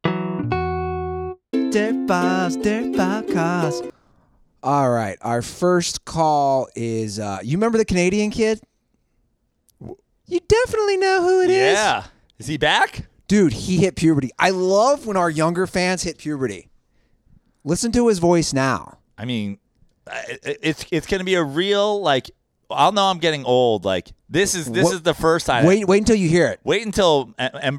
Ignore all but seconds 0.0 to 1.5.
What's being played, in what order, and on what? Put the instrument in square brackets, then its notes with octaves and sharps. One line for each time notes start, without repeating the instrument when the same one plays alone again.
[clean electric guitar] E3 F#3
[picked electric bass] A#2 D4
[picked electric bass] E2 [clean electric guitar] F#4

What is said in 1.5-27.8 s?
dirt balls, dirt ball calls. All right, our first call is uh, you remember the Canadian kid? You definitely know who it is. Yeah. Is he back? Dude, he hit puberty. I love when our younger fans hit puberty. Listen to his voice now. I mean, I- I- it's it's going to be a real like I'll know I'm getting old. Like this is this What- is the first time. Wait, wait until you hear it. wait until M.